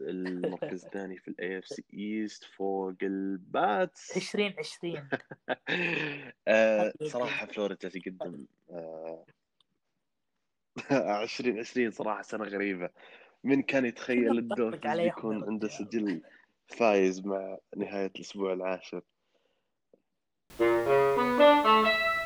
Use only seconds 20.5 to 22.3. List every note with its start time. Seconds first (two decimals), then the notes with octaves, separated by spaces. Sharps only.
20.60 A#2
20.86 C#3
21.17 B3
21.38 D4
21.65 A3
21.84 E5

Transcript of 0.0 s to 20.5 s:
المركز الثاني في ال AFC East فوق الباتس. 20 20 آه، صراحة فلوريس جالس يقدم آه، 2020 صراحة سنة غريبة. من كان يتخيل الدولفينز بيكون عنده. سجل فايز مع نهاية الأسبوع العاشر.